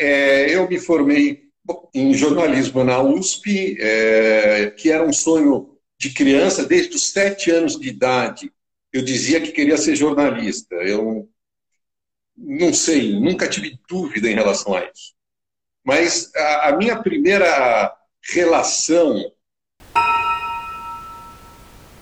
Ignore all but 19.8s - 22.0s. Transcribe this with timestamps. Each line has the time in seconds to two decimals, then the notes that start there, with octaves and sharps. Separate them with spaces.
19.95 A#5 E6 D#7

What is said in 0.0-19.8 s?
É, eu me formei em jornalismo na USP, é, que era um sonho de criança, desde os sete anos de idade, eu dizia que queria ser jornalista. Eu não sei, nunca tive dúvida em relação a isso. Mas a, a minha primeira relação